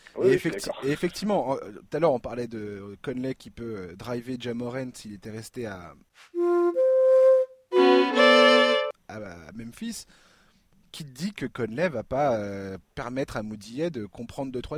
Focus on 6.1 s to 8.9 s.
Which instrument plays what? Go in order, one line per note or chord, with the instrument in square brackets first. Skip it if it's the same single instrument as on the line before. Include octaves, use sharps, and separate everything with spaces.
[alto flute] F4
C5
[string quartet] B3 C#4 B4 [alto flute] F#4
[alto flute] B3 [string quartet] A4 C5 D5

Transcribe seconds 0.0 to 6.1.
et, effectivement, tout à l'heure, on parlait de Conley qui peut euh, driver Jamorant s'il était resté à,